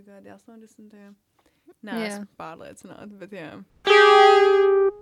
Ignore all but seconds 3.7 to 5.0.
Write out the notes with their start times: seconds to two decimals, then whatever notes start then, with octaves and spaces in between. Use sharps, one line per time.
3.87 G4 G#4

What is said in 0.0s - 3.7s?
gadi, 80. Nē, esmu pārliecināta. Bet, jā.